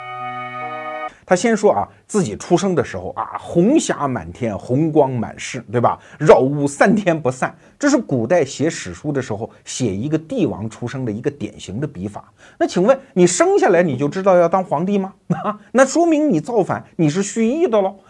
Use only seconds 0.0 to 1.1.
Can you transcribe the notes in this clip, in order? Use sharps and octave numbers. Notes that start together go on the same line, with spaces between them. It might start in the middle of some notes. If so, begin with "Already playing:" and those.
Already playing: B2 D#5 F#5
B3
D#3